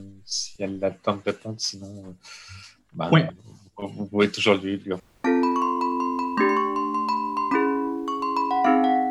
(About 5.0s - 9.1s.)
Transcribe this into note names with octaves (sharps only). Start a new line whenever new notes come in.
C4 F4 A4 A5
B5
C#6
C6
B5
C6
B5
A3 D4 G4 C6
C6
C#6
C6
C6
B5
C6
C#4 E4 G#4 B5
C#6
C6
B5
F#5
C4 D#4 G#4 F5
F#5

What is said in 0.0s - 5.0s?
si elle a le temps de répondre, sinon, euh, bah, vous, pouvez toujours lui,